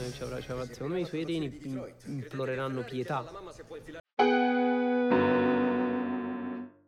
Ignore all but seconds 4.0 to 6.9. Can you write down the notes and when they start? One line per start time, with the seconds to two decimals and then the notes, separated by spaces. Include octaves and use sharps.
4.19 B3 G#4 B4 F#5 G5
5.10 G1 F#2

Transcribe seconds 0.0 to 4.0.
Ci avrà- ci avrà- secondo me i suoi reni im- imploreranno pietà.